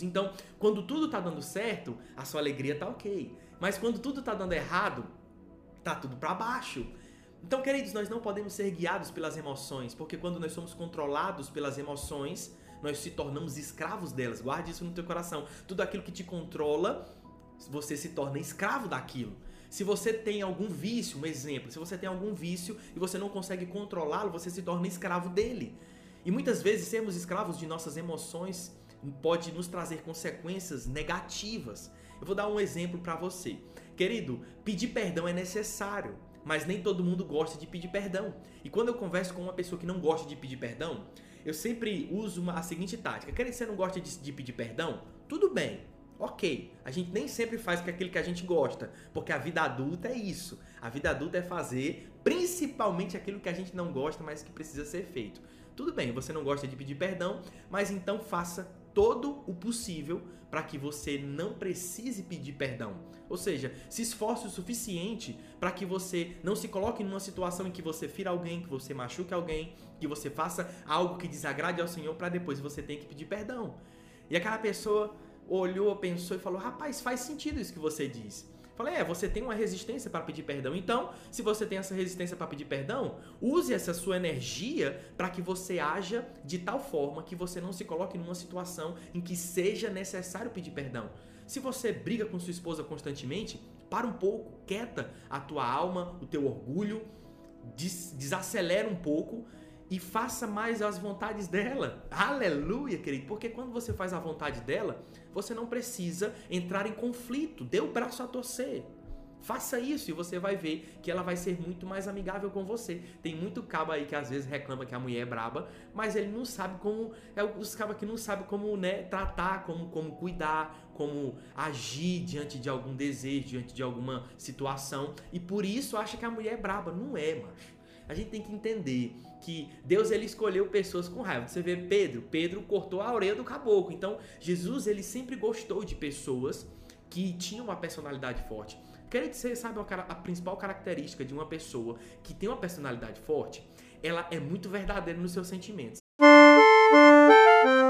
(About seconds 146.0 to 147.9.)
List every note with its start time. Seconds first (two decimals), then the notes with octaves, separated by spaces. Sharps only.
146.21 D4 C6
146.57 A4
146.92 D4 C6
147.28 A4 G5
147.46 F5
147.64 C4 G5